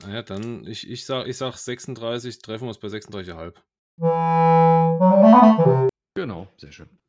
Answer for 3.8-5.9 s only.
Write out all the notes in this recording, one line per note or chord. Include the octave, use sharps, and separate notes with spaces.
E3
F#3
G3
A3
B3
A3
E3
C3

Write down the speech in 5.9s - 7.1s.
Genau, sehr schön.